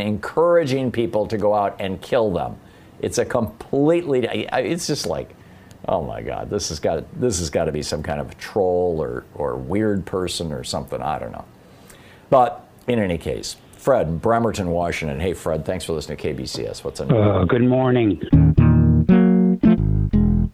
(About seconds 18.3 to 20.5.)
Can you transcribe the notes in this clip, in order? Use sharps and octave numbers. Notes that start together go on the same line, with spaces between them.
D#2 A2 D#3 C#4
E2 A#2 D#3
F#3 A#3
F3 A3 D4
G#1
E1 G#3